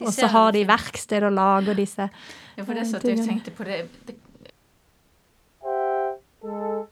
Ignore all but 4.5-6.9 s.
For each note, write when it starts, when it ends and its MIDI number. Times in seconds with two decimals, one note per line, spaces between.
5.64 6.12 67
5.64 6.12 72
5.64 6.12 76
5.64 6.12 78
5.64 6.12 79
6.44 6.79 56
6.44 6.79 69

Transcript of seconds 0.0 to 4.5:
Og så har de verksted og lager disse Ja, for det satt jeg tenkte på det. Det